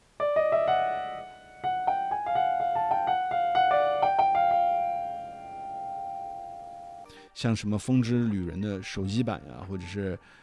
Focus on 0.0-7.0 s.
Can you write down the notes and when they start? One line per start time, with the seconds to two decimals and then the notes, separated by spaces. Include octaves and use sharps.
0.20 D5
0.36 D#5
0.52 E5
0.68 F#5
1.64 F#5
1.87 G5
2.11 G#5
2.26 F5
2.35 F#5
2.60 F5
2.75 A5
2.91 G5
3.07 F#5
3.31 F5
3.55 F#5
3.71 D5
4.02 G5
4.19 G5
4.35 F5
4.51 F5